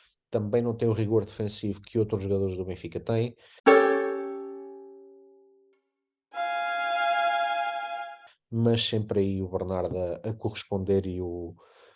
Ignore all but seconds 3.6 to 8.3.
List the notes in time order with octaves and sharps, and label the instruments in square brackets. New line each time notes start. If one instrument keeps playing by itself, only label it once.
[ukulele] C#4 G4 A4 C#5
[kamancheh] F5 G#5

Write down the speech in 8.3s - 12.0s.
mas sempre aí o Bernardo a, a corresponder e o,